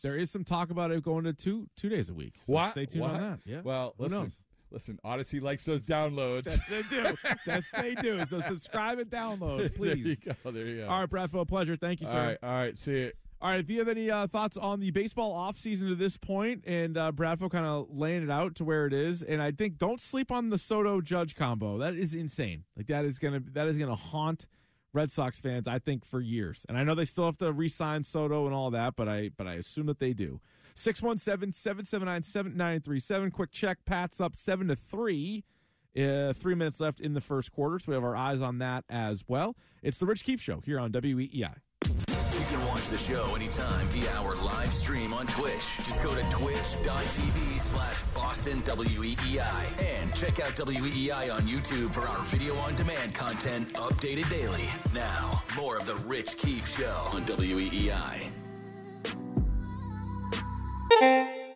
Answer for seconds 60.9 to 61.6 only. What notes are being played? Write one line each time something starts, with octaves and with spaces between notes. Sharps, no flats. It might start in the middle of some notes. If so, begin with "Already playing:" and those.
A#4
A4
C4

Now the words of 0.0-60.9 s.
There is some talk about it going to two two days a week. So What? Stay tuned What? on that. Yeah. Well, Who listen, knows? Listen. Audacy likes those downloads. Yes, they do. yes, they do. So subscribe and download, please. there you go. There you go. All right, Bradfo, a pleasure. Thank you, sir. right. All right. See it. All right, if you have any uh, thoughts on the baseball offseason to this point and uh, Bradfo kind of laying it out to where it is, and I think don't sleep on the Soto Judge combo. That is insane. Like that is gonna that is gonna haunt Red Sox fans, I think, for years. And I know they still have to re-sign Soto and all that, but I but I assume that they do. 617-779-7937. Quick check. Pat's up seven to three. Uh, three minutes left in the first quarter, so we have our eyes on that as well. It's the Rich Keefe Show here on WEEI. You can watch the show anytime via our live stream on Twitch. Just go to twitch.tv slash Boston WEEI and check out WEEI on YouTube for our video on demand content updated daily. Now, more of the Rich Keefe Show on WEEI.